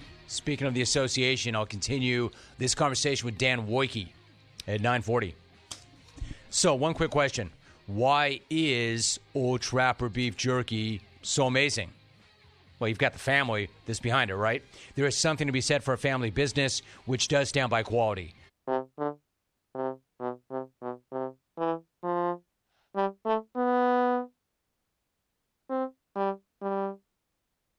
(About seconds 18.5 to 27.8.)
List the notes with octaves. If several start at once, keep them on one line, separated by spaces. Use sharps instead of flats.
C3
D3
C3
B2
C3
B2
C3
E3
F3
G3
A3
B3
C4
G3
G3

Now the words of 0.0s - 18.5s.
Speaking of the association, I'll continue this conversation with Dan Woike at 940. So, one quick question Why is Old Trapper Beef Jerky so amazing? Well, you've got the family that's behind it, right? There is something to be said for a family business which does stand by quality.